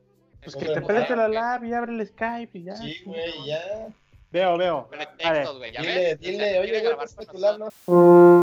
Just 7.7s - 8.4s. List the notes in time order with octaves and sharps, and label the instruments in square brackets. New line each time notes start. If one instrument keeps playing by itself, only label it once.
[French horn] F3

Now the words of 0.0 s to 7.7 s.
Pues No que te preste la lab y abre el Skype y ya. Sí, güey, ya. Veo, veo. Pretextos, güey, ya Dile, oye, güey, pues, tu celular no.